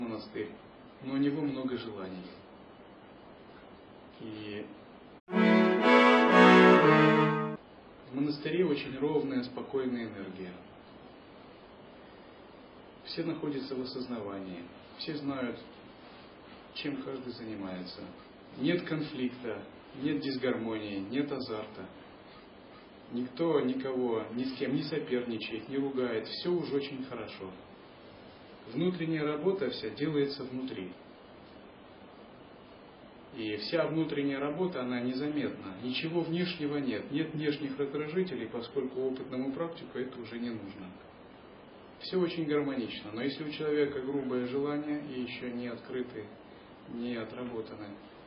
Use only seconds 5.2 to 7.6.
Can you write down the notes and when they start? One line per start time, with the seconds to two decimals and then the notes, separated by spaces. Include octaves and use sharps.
5.33 F#3 A3 E4 B4
5.81 B3 E4 A4 C#5
6.31 F#3 B3 D#4 A4 C#5
6.80 D#3 A3 D#4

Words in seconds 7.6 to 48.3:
в монастыре очень ровная, спокойная энергия. Все находятся в осознавании, все знают, чем каждый занимается. Нет конфликта, нет дисгармонии, нет азарта. Никто никого ни с кем не соперничает, не ругает, все уже очень хорошо. Внутренняя работа вся делается внутри. И вся внутренняя работа, она незаметна. Ничего внешнего нет. Нет внешних раздражителей, поскольку опытному практику это уже не нужно. Все очень гармонично. Но если у человека грубое желание и еще не открыты, не отработаны,